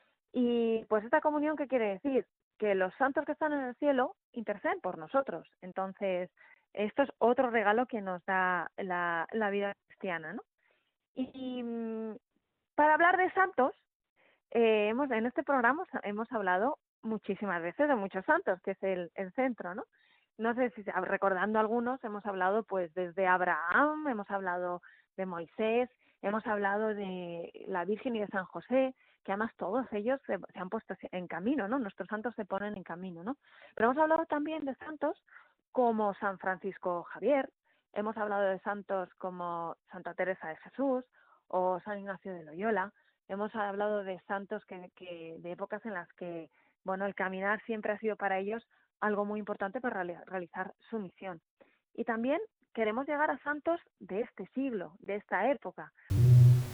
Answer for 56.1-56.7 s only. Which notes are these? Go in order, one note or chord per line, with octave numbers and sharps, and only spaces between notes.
G2
A#2
B2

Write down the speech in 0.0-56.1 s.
Y pues esta comunión, ¿qué quiere decir? Que los santos que están en el cielo interceden por nosotros. Entonces, esto es otro regalo que nos da la, la vida cristiana, ¿no? Y mm, para hablar de santos, eh, hemos, en este programa hemos hablado muchísimas veces de muchos santos, que es el, el centro, ¿no? No sé si recordando algunos, hemos hablado pues desde Abraham, hemos hablado de Moisés, hemos hablado de la Virgen y de San José, que además todos ellos se, han puesto en camino, ¿no? Nuestros santos se ponen en camino, ¿no? Pero hemos hablado también de santos como San Francisco Javier, hemos hablado de santos como Santa Teresa de Jesús o San Ignacio de Loyola, hemos hablado de santos que, de épocas en las que, bueno, el caminar siempre ha sido para ellos algo muy importante para realizar su misión. Y también queremos llegar a santos de este siglo, de esta época,